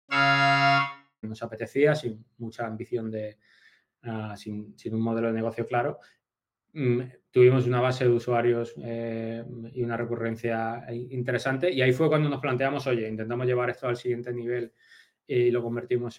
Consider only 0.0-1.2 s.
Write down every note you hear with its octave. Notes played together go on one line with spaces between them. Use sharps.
C#3 C#5 F5 E6